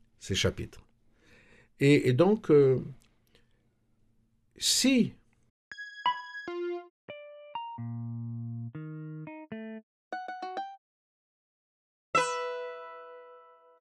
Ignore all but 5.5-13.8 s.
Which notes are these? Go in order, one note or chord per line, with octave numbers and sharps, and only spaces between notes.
G#6
B5
F4
D5
A#5
A#2
D#3
D#4
A3
F#5
F#5
F#4
G5
B4 E5